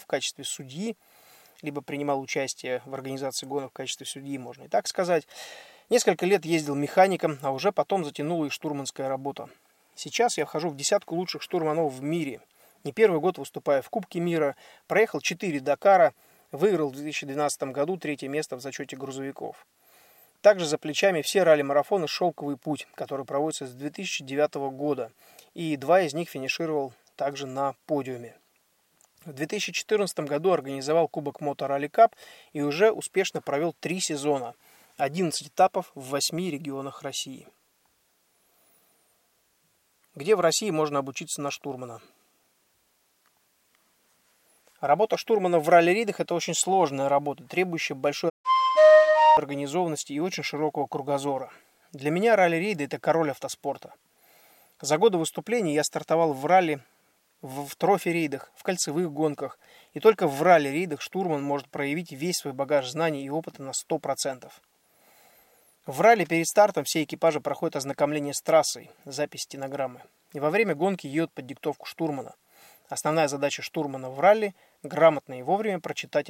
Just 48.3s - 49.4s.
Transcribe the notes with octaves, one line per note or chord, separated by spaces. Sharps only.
C6
D#5
A#5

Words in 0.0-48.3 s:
в качестве судьи, либо принимал участие в организации гонок в качестве судьи, можно и так сказать. Несколько лет ездил механиком, а уже потом затянула и штурманская работа. Сейчас я вхожу в десятку лучших штурманов в мире. Не первый год выступая в Кубке мира, проехал 4 Дакара, выиграл в 2012 году третье место в зачете грузовиков. Также за плечами все ралли-марафоны «Шелковый путь», который проводится с 2009 года, и два из них финишировал также на подиуме. В 2014 году организовал Кубок Мото Ралли Кап и уже успешно провел три сезона– 11 этапов в 8 регионах России. Где в России можно обучиться на штурмана? Работа штурмана в ралли-ридах– это очень сложная работа, требующая большой